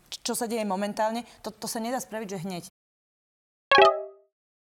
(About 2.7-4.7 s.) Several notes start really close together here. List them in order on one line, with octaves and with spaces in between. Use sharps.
C#5 G#5 G4 E5 D#5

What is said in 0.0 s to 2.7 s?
čo sa deje momentálne, to, to sa nedá spraviť, že hneď.